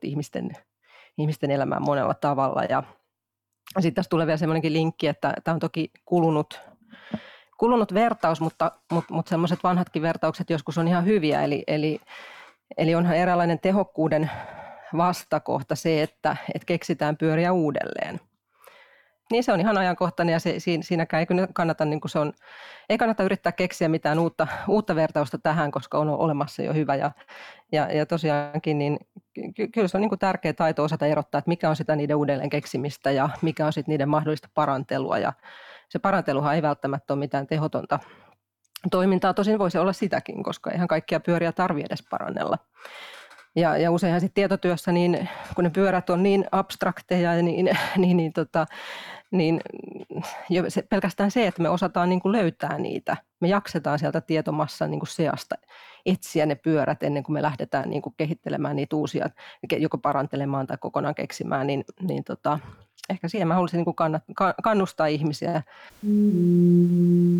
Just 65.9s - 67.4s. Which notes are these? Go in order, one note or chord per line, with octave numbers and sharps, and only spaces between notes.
G#3
F3
F3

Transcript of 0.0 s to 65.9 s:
ihmisten, ihmisten elämää monella tavalla. Ja sitten tässä tulee vielä semmoinenkin linkki, että tämä on toki kulunut kulunut vertaus, mutta, mutta, mutta sellaiset vanhatkin vertaukset joskus on ihan hyviä. Eli, eli, eli onhan eräänlainen tehokkuuden vastakohta se, että, että keksitään pyöriä uudelleen. Niin se on ihan ajankohtainen ja se, siinäkään ei kannata, niin se on, ei kannata yrittää keksiä mitään uutta, uutta vertausta tähän, koska on olemassa jo hyvä. Ja, ja, ja tosiaankin niin ky, kyllä se on niin tärkeä taito osata erottaa, että mikä on sitä niiden uudelleen keksimistä ja mikä on sitten niiden mahdollista parantelua. Ja se paranteluhan ei välttämättä ole mitään tehotonta toimintaa, tosin voisi olla sitäkin, koska eihän kaikkia pyöriä tarvitse edes parannella. Ja, ja useinhan sitten tietotyössä, niin, kun ne pyörät on niin abstrakteja, niin, niin, niin, tota, niin jo se, pelkästään se, että me osataan niin kuin löytää niitä, me jaksetaan sieltä tietomassan niin kuin seasta etsiä ne pyörät ennen kuin me lähdetään niin kuin kehittelemään niitä uusia, joko parantelemaan tai kokonaan keksimään, niin, niin tota, ehkä siihen mä haluaisin niin kuin kannat, kannustaa ihmisiä.